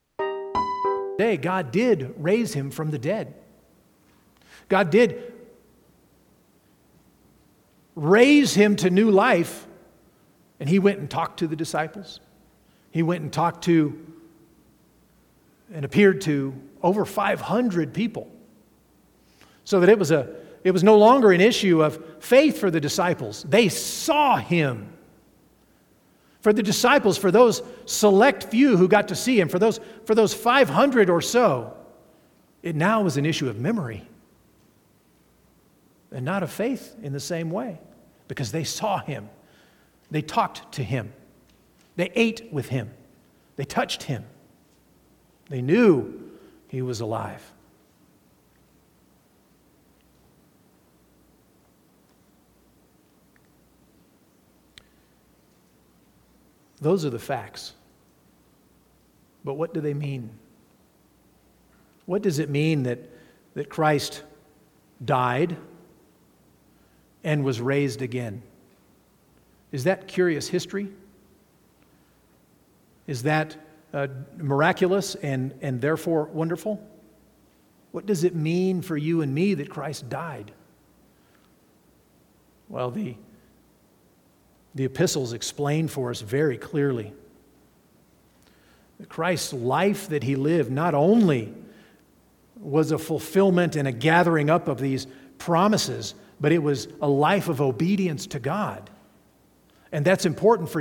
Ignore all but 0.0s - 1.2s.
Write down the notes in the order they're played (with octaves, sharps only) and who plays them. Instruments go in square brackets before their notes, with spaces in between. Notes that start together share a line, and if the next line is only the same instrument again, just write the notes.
[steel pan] G4 D#5 A#5
[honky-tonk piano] B5
[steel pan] G4 B4